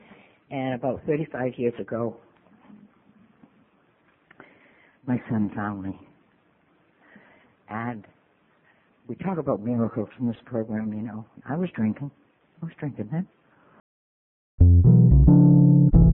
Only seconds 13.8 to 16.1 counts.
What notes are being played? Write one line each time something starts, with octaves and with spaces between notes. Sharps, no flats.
F2
B2 E3 F#3
B1 C#3
C#3 F3 D4
E1 A1 C3 E3